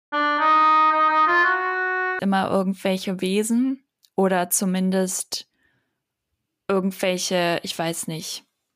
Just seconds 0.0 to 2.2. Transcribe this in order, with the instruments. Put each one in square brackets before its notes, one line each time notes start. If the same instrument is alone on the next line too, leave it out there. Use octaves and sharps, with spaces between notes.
[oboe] D4
D#4
D#4
D#4
F4
F#4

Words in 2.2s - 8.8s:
immer irgendwelche Wesen oder zumindest irgendwelche, ich weiß nicht,